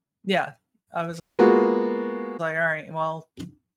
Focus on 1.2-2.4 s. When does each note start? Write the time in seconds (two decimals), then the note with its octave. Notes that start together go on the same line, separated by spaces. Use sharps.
1.39 G#3 A#3 B3 F4 F#4